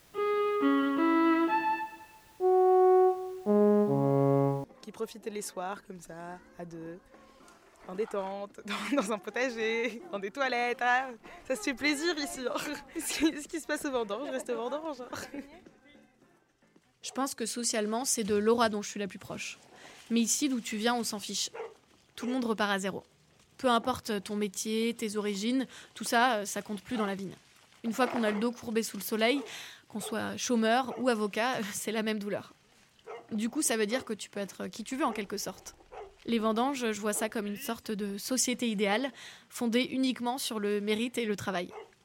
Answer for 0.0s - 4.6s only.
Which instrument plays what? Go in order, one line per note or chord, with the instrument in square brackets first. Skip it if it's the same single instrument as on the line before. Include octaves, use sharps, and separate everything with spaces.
[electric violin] G#4
C#4
E4
A5
[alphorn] F#4
G#3
C#3